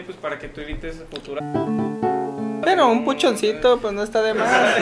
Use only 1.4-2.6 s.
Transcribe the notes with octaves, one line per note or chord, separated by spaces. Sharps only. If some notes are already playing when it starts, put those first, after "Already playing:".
Already playing: D3
E4 G4
A3
E4 G4
C#3 F#4 A4
A3